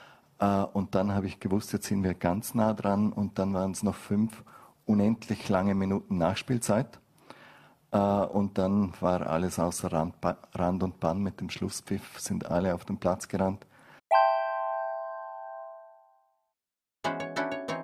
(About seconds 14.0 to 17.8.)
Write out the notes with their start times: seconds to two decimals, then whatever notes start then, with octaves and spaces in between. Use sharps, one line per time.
14.11 E5 G5 A5 C6 G6
17.04 E3 G#3 B3 C#4 F#4 C5
17.20 C#5
17.36 C#4 D4 E4 F#4 G4 A4
17.51 C#5
17.68 E3 C4 D#4 C#5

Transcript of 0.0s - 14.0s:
Äh, und dann habe ich gewusst, jetzt sind wir ganz nah dran und dann waren es noch fünf unendlich lange Minuten Nachspielzeit. Äh, und dann war alles außer Rand, Rand und Bann mit dem Schlusspfiff, sind alle auf den Platz gerannt,